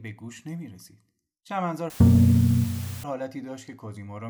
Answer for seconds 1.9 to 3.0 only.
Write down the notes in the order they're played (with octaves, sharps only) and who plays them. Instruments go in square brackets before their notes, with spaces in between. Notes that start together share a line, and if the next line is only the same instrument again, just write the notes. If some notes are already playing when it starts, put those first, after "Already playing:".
[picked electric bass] F#2 B2 A#3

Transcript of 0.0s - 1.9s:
به گوش نمی رسید. چمنزار